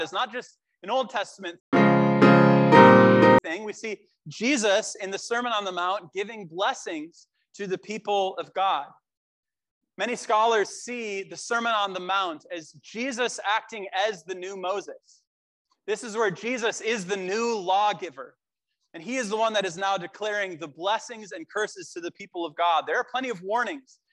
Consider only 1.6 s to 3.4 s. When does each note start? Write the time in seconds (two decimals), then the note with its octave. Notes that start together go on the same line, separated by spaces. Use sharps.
1.73 C#3 F3 G#3
2.22 C#3 F3 G#3
2.72 A#2 G3 C4 D#4 A#4
3.22 C4 D#4 A#4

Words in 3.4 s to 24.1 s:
thing. We see Jesus in the Sermon on the Mount giving blessings to the people of God. Many scholars see the Sermon on the Mount as Jesus acting as the new Moses. This is where Jesus is the new lawgiver. And he is the one that is now declaring the blessings and curses to the people of God. There are plenty of warnings